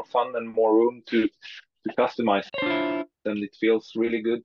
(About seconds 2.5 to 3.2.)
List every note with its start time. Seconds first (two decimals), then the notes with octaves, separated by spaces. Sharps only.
2.54 C#5
2.58 C5
2.62 D4
2.66 F4
2.70 E4